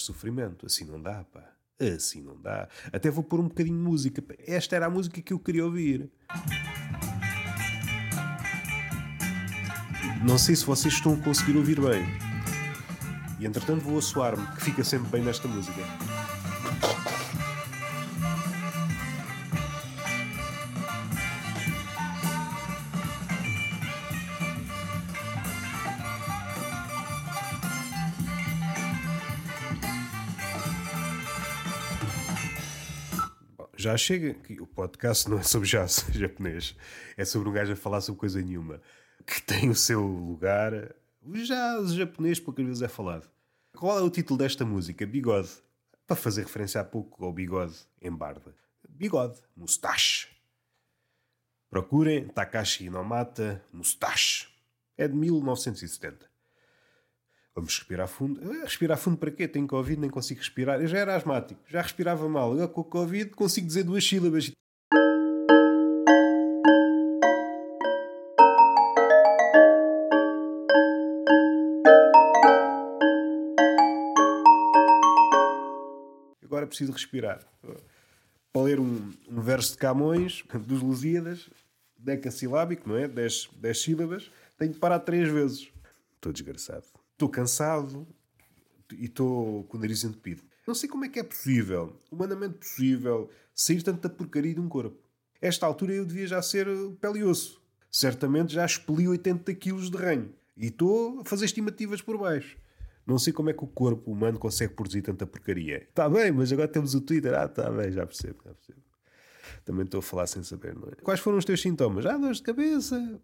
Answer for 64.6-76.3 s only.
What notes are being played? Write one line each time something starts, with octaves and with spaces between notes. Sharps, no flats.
D#4 A#4 C#5
D#4 A#4 C#5
D#4 C#5 F5
D#4 C#5
F4 C#5 F5
F4 C#5
C#4 A#4 C#5 A#5
A#5
G#5
C#4 A#4 C#5 F5
D#5
G#5
F5
D#4 G#4 C#5 D#5
D#4 G#4 C#5
C#5
D#4
D#4 C#5
C#4 A#4 C#5 D#5
A#5
F5
C#4 A#4 C#5 G#5
D#4 C#5
D#4 C#5 F5
G#5
D#4 G#4 C#5 C#6
A#5
D#4 G#4 C#5 A#5
A#5
C#6
A#5
C#4 F4 G#4 C#5 C#6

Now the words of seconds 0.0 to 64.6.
de sofrimento. Assim não dá, pá. Assim não dá. Até vou pôr um bocadinho de música. Esta era a música que eu queria ouvir. Não sei se vocês estão a conseguir ouvir bem. E entretanto vou assoar-me, que fica sempre bem nesta música. já chega. O podcast não é sobre jazz japonês, é sobre um gajo a falar sobre coisa nenhuma que tem o seu lugar. O jazz japonês poucas vezes é falado. Qual é o título desta música? Bigode. Para fazer referência há pouco ao bigode em barba. Bigode. Mustache. Procurem Takashi Inomata Mustache. É de 1970. Vamos respirar fundo. Eh, respirar fundo para quê? Tenho Covid, nem consigo respirar. Eu já era asmático, já respirava mal. Agora com o Covid consigo dizer duas sílabas.